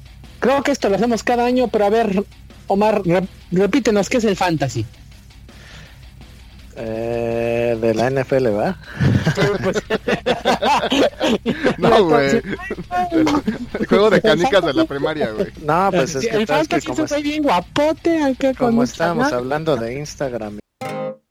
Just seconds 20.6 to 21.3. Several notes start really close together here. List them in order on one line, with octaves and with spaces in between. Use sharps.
C4 D#3 G#3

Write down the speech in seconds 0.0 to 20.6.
Creo que esto lo hacemos cada año, pero a ver, Omar, repítenos qué es el fantasy. Eh, de la NFL, ¿va? no, güey. El juego de canicas de la primaria, güey. No, pues es que, el fantasy como, bien guapote acá como estábamos hablando de Instagram